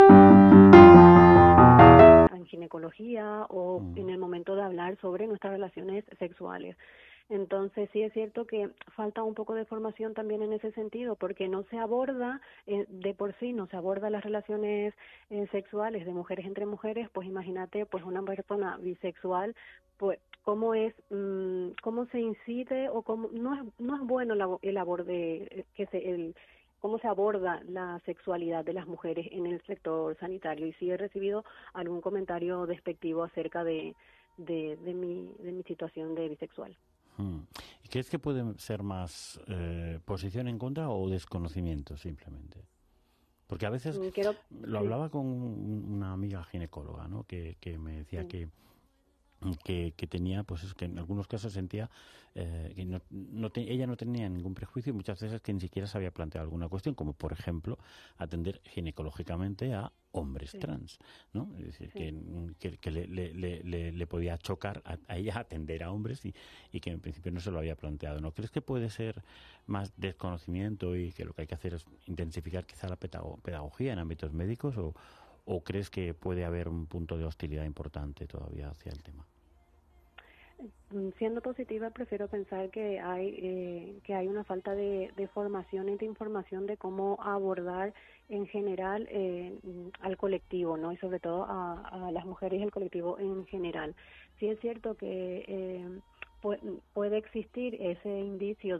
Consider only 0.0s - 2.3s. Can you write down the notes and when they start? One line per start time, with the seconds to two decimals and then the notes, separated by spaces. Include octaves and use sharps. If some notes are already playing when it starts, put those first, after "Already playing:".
Already playing: G4
0.09 G2
0.30 G2
0.52 G2
0.73 F2 F4
0.94 F3
1.16 F2
1.36 F2
1.58 B2
1.79 E2 F5
1.99 E2 E5